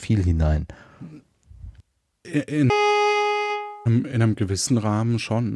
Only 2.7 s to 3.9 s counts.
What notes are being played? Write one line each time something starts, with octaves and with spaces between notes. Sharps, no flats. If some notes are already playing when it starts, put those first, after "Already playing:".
Already playing: G#4